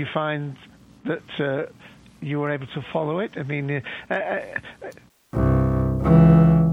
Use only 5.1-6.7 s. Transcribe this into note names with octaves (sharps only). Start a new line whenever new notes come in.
C2 G2
C#2 E3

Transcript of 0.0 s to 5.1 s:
you find that uh, you were able to follow it? I mean, uh, uh,